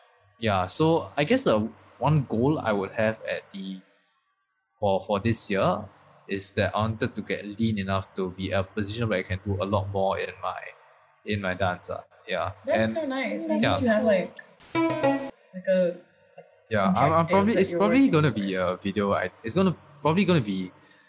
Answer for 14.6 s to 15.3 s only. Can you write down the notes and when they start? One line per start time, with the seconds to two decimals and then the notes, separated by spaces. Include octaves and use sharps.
14.75 E4
14.90 D#4
15.03 C#4